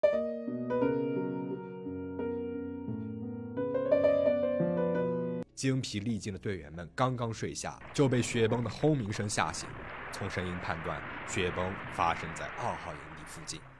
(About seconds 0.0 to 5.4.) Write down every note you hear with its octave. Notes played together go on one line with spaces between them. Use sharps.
D5
A#3 D#5
B2
B4
C#3 A#4
F#3
F#3
F#2
B3 A#4
F#2
A2
B3
C#3 B4
C5
C#5
F#2 D5
D5
D#5
B3 D5
C5
F3
B4
B2 B4